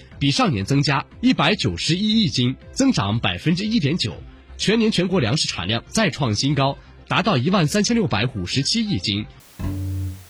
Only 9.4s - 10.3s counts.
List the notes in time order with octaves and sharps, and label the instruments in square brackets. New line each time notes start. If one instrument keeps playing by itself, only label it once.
[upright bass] F#2 D3